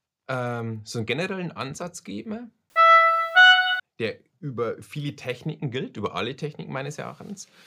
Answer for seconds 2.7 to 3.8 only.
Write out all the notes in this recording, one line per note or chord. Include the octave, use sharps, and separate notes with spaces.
E5
F#5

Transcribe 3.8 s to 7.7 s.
der über viele Techniken gilt, über alle Techniken meines Erachtens.